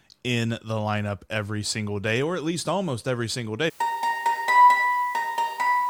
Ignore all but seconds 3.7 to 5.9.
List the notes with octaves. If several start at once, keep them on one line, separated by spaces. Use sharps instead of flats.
A#5
A#5
A#5
B5
B5
A#5
A#5
B5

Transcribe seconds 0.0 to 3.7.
in the lineup every single day, or at least almost every single day,